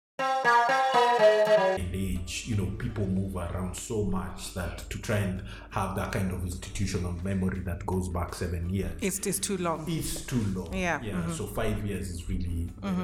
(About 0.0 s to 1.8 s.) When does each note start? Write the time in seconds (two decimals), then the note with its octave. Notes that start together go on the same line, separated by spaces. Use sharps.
0.19 C4
0.44 A#3
0.69 C4
0.94 A#3
1.19 G#3
1.47 G#3
1.57 F#3